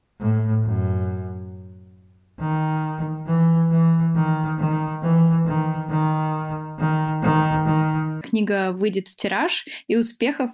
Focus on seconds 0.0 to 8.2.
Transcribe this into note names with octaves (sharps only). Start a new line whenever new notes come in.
A2
F#2
D#3
E3
E3
D#3
D#3
E3
D#3
D#3
D#3
D#3
D#3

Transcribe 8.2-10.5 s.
книга выйдет в тираж, и успехов